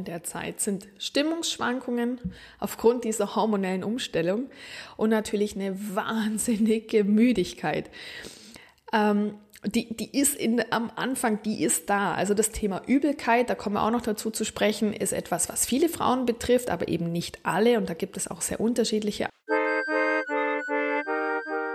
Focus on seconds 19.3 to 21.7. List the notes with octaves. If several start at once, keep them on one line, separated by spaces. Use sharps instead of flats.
D#4 A4 C5 G6
G6
D#4 A4 C5
D4 A4 C5 F#6
D#6
D#6
F#6
D4 A4 C5
G6
D#4 G4 A#4
D#4 G4 A#4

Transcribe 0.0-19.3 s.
der Zeit, sind Stimmungsschwankungen aufgrund dieser hormonellen Umstellung und natürlich eine wahnsinnige Müdigkeit. Ähm, die, die ist in, am Anfang, die ist da. Also das Thema Übelkeit, da kommen wir auch noch dazu zu sprechen, ist etwas, was viele Frauen betrifft, aber eben nicht alle. Und da gibt es auch sehr unterschiedliche